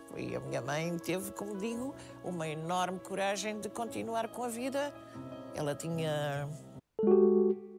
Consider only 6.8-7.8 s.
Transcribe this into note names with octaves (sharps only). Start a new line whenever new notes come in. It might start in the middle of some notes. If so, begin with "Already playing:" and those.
G#3 F#4 G4 A4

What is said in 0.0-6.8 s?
E a minha mãe teve, como digo, uma enorme coragem de continuar com a vida. Ela tinha